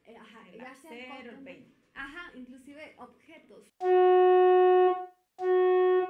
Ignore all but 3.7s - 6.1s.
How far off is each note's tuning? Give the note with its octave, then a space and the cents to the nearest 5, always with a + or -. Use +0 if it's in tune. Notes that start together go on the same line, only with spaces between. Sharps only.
F#4 -20
F#4 -15